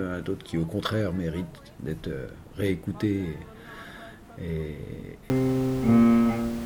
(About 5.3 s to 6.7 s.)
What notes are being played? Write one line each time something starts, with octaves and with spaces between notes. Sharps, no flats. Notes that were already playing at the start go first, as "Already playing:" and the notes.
Already playing: C3
A#2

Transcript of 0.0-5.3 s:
y en a d'autres qui au contraire méritent d'être euh, réécoutés et,